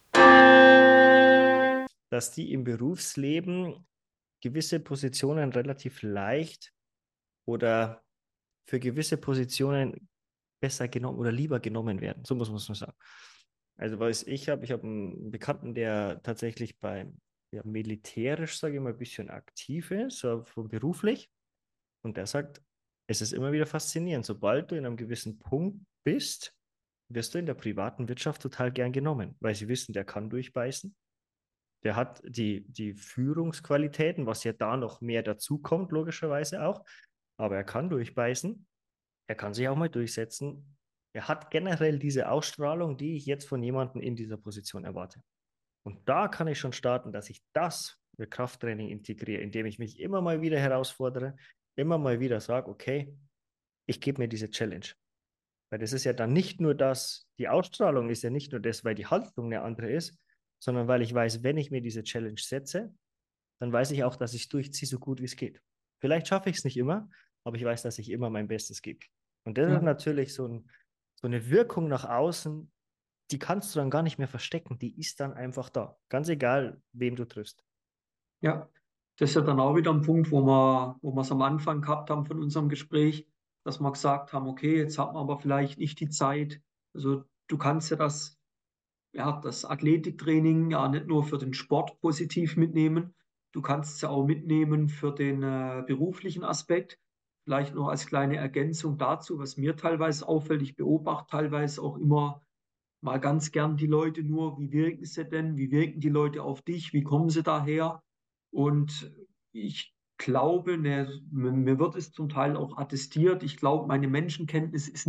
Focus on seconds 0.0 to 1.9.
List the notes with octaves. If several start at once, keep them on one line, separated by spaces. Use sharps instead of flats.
A#2 C4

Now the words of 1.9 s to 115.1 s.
dass die im Berufsleben gewisse Positionen relativ leicht oder für gewisse Positionen besser genommen oder lieber genommen werden. So muss man es nur sagen. Also was ich habe, ich habe einen Bekannten, der tatsächlich beim ja, militärisch, sage ich mal, ein bisschen aktiv ist, so beruflich. Und der sagt, es ist immer wieder faszinierend. Sobald du in einem gewissen Punkt bist, wirst du in der privaten Wirtschaft total gern genommen, weil sie wissen, der kann durchbeißen. Der hat die, die Führungsqualitäten, was ja da noch mehr dazukommt, logischerweise auch. Aber er kann durchbeißen. Er kann sich auch mal durchsetzen. Er hat generell diese Ausstrahlung, die ich jetzt von jemandem in dieser Position erwarte. Und da kann ich schon starten, dass ich das mit Krafttraining integriere, indem ich mich immer mal wieder herausfordere, immer mal wieder sage, okay, ich gebe mir diese Challenge. Weil das ist ja dann nicht nur das, die Ausstrahlung ist ja nicht nur das, weil die Haltung eine andere ist, sondern weil ich weiß, wenn ich mir diese Challenge setze, dann weiß ich auch, dass ich es durchziehe, so gut wie es geht. Vielleicht schaffe ich es nicht immer, aber ich weiß, dass ich immer mein Bestes gebe. Und das ja. ist natürlich so, ein, so eine Wirkung nach außen, die kannst du dann gar nicht mehr verstecken. Die ist dann einfach da. Ganz egal, wem du triffst. Ja, das ist ja dann auch wieder ein Punkt, wo wir, wo wir es am Anfang gehabt haben von unserem Gespräch, dass wir gesagt haben, okay, jetzt hat man aber vielleicht nicht die Zeit. Also du kannst ja das, ja, das Athletiktraining ja nicht nur für den Sport positiv mitnehmen, du kannst es ja auch mitnehmen für den äh, beruflichen Aspekt. Vielleicht noch als kleine Ergänzung dazu, was mir teilweise auffällt, ich beobachte teilweise auch immer mal ganz gern die Leute nur, wie wirken sie denn, wie wirken die Leute auf dich, wie kommen sie daher? Und ich glaube, ne, mir wird es zum Teil auch attestiert, ich glaube, meine Menschenkenntnis ist